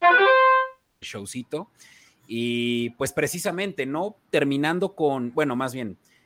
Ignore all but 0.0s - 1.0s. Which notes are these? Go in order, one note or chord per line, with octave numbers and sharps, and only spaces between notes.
F4
B4
G4
C5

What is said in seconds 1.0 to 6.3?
showcito. Y pues precisamente, ¿no? Terminando con, bueno, más bien,